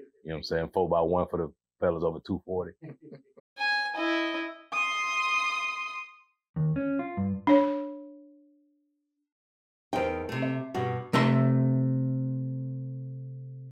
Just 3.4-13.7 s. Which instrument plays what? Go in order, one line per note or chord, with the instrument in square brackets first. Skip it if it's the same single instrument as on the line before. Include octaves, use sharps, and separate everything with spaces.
[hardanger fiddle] G#5
E4 D#5
[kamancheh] C6 D#6
[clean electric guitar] D#2
C#4
F4
G2
[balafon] D4 C#5
[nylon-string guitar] E2 G5 [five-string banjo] D#4 A#4 C5
[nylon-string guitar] C3 A3
[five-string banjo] E5
[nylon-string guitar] G2 B2 G3 [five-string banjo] F#4
[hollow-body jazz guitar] C3 A3 E5 C6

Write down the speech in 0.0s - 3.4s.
know what I'm saying? Four by one for the fellas over 240.